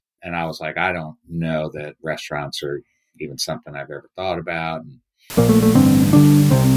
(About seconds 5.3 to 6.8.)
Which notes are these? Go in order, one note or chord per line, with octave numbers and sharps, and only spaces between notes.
A#1 A#2 A#3
A3
A3
A1 G2 D3 C4
G1 G2 D3 D4
C2 C3 C4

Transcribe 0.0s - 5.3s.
And I was like, I don't know that restaurants are even something I've ever thought about. And,